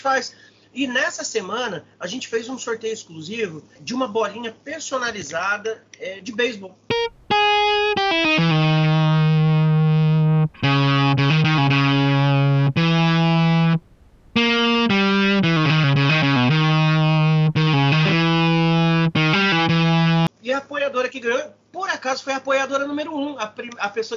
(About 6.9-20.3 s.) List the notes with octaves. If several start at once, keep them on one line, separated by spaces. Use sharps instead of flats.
A#4
G#4
G4
E4
D#4
E3
D#3
C#3
C#3
D#3
D#3
C#3
C#3
E3
A#3
G3
E3
D#3
C#3
D#3
C#3
C#3
D#3
C#3
B2
D#3
D#3
C#3
D#3
G3
E3
D#3
G3
E3
E3